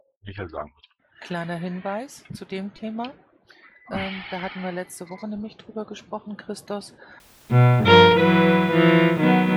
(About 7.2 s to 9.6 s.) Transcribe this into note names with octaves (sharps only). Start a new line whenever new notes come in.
B2
G2 F3 A#4
E3 F#3 B4
E3 F3
D#3 F#3 B3